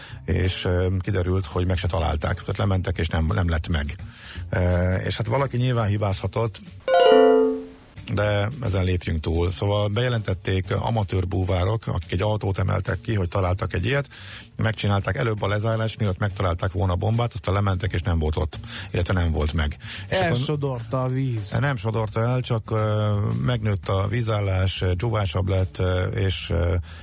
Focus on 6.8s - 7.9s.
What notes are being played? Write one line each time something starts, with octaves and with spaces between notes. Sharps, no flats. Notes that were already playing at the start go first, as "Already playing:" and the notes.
C5
F5
B4
A4
C4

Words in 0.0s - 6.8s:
és kiderült, hogy meg se találták, tehát lementek, és nem, nem lett meg. És hát valaki nyilván hibázhatott,